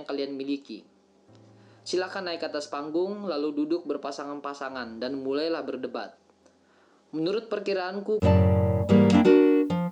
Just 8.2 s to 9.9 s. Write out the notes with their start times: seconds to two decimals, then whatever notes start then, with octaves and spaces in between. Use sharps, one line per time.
8.22 F#2 A2 C#3 D5 A5
8.89 G#2 E3 G3 A#3
9.12 A#3 C4 D4 E4
9.25 D4 F#4 A#4
9.70 F3